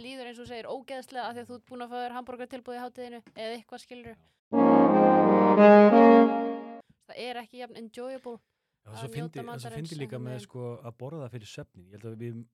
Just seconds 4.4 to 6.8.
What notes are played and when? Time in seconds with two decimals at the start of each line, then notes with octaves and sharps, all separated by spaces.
4.52 G#2 F3 A#3 C#4
4.87 G#3 C4
5.21 G3 A#3
5.56 G#3
5.90 A#3 C#4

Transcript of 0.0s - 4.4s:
líður eins og segir ógeðslega af því að þú ert búin að fá þér hambúrgar tilbúið í hátíðinu eða eitthvað skilur